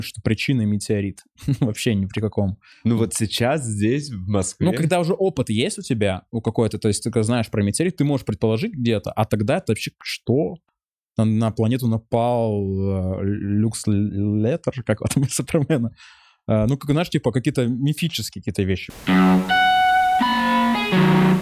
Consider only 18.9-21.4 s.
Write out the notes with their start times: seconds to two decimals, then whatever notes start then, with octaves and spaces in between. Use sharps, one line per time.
19.08 F#2
19.51 F#5
20.21 A#3 B5
20.75 G#4
20.93 D#3 F#3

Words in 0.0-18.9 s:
что причина метеорит. Вообще ни при каком. Ну вот сейчас здесь, в Москве... Ну, когда уже опыт есть у тебя, у какой-то, то есть ты знаешь про метеорит, ты можешь предположить где-то, а тогда это вообще что? На, на планету напал э, Люкс Леттер, как из Супермена. Э, ну, как, знаешь, типа какие-то мифические какие-то вещи.